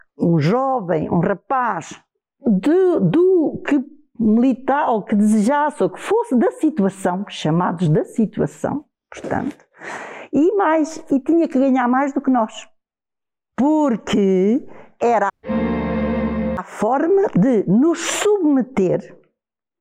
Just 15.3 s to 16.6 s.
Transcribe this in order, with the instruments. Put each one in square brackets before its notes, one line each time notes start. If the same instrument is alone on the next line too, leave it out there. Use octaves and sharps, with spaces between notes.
[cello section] D2 F3 A3 A#3 C5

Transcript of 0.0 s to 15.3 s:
um jovem, um rapaz de, do que militar ou que desejasse ou que fosse da situação, chamados da situação, portanto, e mais, e tinha que ganhar mais do que nós. Porque era